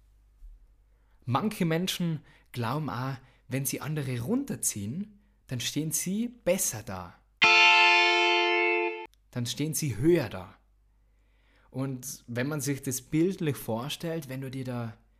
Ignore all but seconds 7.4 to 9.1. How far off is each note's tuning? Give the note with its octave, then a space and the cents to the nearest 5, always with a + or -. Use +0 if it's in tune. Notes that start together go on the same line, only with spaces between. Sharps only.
F4 +0 A4 +0